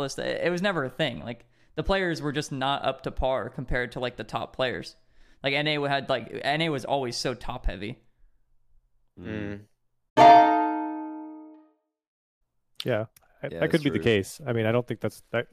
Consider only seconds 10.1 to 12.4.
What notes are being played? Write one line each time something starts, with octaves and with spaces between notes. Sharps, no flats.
D#4 A4 C#5 D5 F5 A#5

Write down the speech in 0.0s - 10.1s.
this. It was never a thing. Like the players were just not up to par compared to like the top players like NA had like NA was always so top heavy Mm.